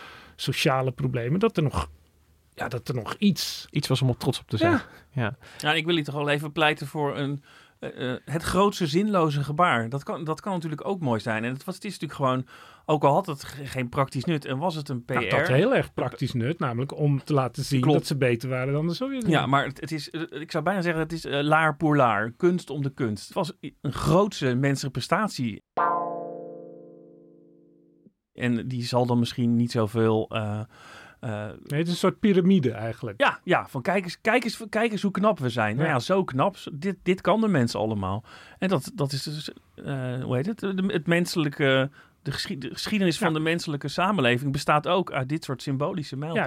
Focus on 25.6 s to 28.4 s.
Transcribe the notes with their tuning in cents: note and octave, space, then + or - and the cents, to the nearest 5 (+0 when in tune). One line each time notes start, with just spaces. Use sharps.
D3 +0 F3 -35 A#3 +15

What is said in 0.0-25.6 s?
sociale problemen. Dat er nog, ja, dat er nog iets... Iets was om op trots op te zijn. Ja. Ja. Ja, ik wil hier toch wel even pleiten voor een, eh, eh, het grootste zinloze gebaar. Dat kan, dat kan natuurlijk ook mooi zijn. En het, was, het is natuurlijk gewoon, ook al had het ge- geen praktisch nut en was het een PR. Nou, dat heel erg praktisch nut, namelijk om te laten zien Klopt. dat ze beter waren dan de Sovjet-Unie. Ja, maar het, het is, eh, ik zou bijna zeggen, het is eh, laar pour laar. Kunst om de kunst. Het was een grootse menselijke prestatie.